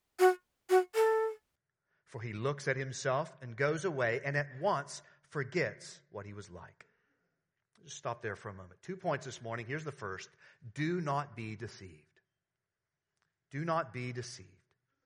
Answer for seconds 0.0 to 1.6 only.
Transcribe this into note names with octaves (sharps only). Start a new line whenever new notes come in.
F#4
F#4
A4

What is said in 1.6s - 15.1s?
For he looks at himself and goes away and at once forgets what he was like. Just stop there for a moment. Two points this morning. Here's the first. Do not be deceived. Do not be deceived.